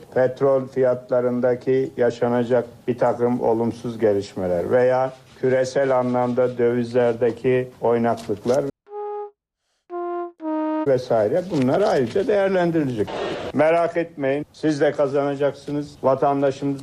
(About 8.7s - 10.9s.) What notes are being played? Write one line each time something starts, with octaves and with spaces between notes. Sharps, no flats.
G#4
F4
D#4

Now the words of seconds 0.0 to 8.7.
Petrol fiyatlarındaki yaşanacak bir takım olumsuz gelişmeler veya küresel anlamda dövizlerdeki oynaklıklar